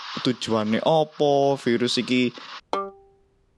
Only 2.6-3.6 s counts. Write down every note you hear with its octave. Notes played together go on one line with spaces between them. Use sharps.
G3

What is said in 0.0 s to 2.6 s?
tujuannya opo virus iki